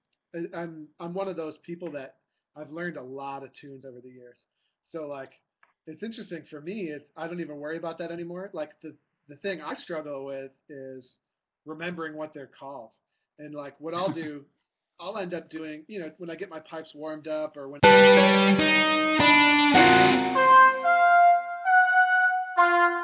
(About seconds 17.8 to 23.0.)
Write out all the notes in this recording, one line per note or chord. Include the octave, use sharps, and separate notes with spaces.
G3 B4 A5
C#5
D#4
D4 B5
C4 F4 F#4 A#4 F#5
C5
F5
F#5
F4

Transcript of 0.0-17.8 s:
I'm I'm one of those people that I've learned a lot of tunes over the years. So like it's interesting for me. It, I don't even worry about that anymore. Like the the thing I struggle with is remembering what they're called. And like what I'll do, I'll end up doing, you know, when I get my pipes warmed up or when